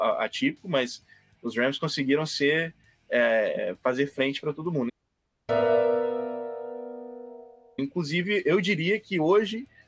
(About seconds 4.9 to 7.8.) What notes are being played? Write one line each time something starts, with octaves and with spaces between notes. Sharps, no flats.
B3 A#4 D5 E5 F5